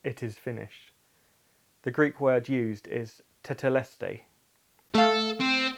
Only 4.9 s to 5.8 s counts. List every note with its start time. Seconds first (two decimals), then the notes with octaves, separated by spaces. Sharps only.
4.95 A3 A4 F5
5.40 C4